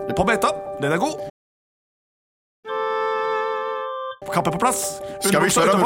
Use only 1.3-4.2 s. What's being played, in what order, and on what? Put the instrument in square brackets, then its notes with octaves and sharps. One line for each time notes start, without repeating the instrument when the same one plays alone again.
[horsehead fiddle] A4 [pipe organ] C5 C6 D6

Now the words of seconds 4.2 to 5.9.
Kappe på plass. Skal vi spørre om.